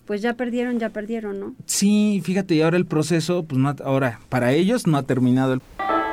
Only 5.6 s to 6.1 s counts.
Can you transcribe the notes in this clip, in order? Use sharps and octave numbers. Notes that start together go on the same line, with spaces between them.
G4
E4 A4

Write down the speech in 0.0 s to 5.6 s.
Pues ya perdieron, ya perdieron, ¿no? Sí, fíjate, y ahora el proceso, pues no, ahora, para ellos no ha terminado el